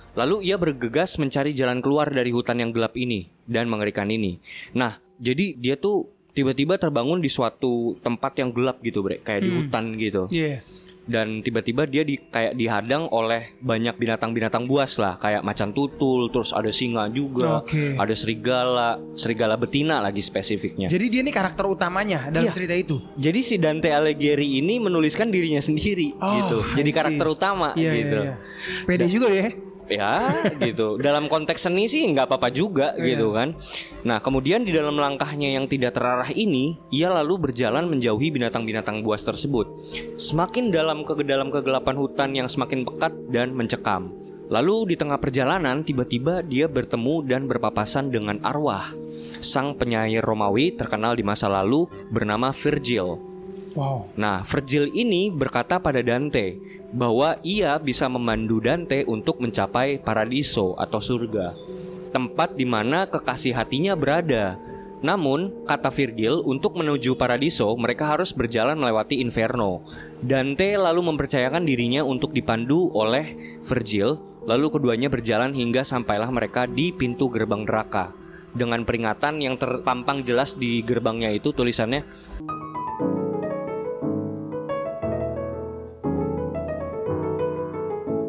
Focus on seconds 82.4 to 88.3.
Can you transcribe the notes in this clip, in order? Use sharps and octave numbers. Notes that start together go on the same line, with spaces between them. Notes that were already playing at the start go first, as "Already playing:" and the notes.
Already playing: D#3
D#6
C#6
B5
A5
G#2 D#3 F#3 A3 C#4 B4
A4
G#4
D#5
C#5
A4
B4
G#2 D#3 A3 C#4
B4
C#5
E5
E2 B2 A3 E5
D#5
E5
C#5
A4
E1 D#2 D#3 F#3 C#4 G#4
G#4
A4
B4
E5
D#5
C#5
A4
F#2 D#3 F#3 B4
A4
B4
B4
A4
G#4
E3 A3 C#4 A4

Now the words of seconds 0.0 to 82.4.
Lalu ia bergegas mencari jalan keluar dari hutan yang gelap ini dan mengerikan ini. Nah, jadi dia tuh tiba-tiba terbangun di suatu tempat yang gelap gitu, Bre, kayak di Hmm. hutan gitu Iya. Dan tiba-tiba dia di kayak dihadang oleh banyak binatang-binatang buas lah kayak macan tutul terus ada singa juga Oke. ada serigala serigala betina lagi spesifiknya Jadi dia ini karakter utamanya dalam Iya. cerita itu. jadi si Dante Alighieri ini menuliskan dirinya sendiri Oh, gitu jadi karakter utama Iya, gitu iya, iya. Pede juga deh. Ya gitu. Dalam konteks seni sih nggak apa-apa juga Iya. gitu kan. Nah kemudian di dalam langkahnya yang tidak terarah ini ia lalu berjalan menjauhi binatang-binatang buas tersebut. Semakin dalam ke dalam kegelapan hutan yang semakin pekat dan mencekam. Lalu di tengah perjalanan tiba-tiba dia bertemu dan berpapasan dengan arwah. Sang penyair Romawi terkenal di masa lalu bernama Virgil Wow. Nah, Virgil ini berkata pada Dante bahwa ia bisa memandu Dante untuk mencapai paradiso atau surga, tempat di mana kekasih hatinya berada. Namun, kata Virgil, untuk menuju paradiso mereka harus berjalan melewati inferno. Dante lalu mempercayakan dirinya untuk dipandu oleh Virgil Lalu keduanya berjalan hingga sampailah mereka di pintu gerbang neraka. Dengan peringatan yang terpampang jelas di gerbangnya itu tulisannya